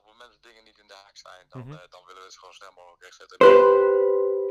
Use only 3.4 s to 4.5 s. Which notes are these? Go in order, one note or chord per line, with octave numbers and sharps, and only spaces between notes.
G4 B4 C5